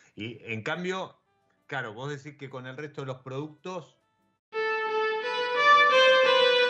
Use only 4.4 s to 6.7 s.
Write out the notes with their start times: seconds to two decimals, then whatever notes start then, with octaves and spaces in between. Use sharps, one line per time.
4.54 A4
4.88 A4
5.22 B4
5.56 D5
5.91 C5
6.25 B4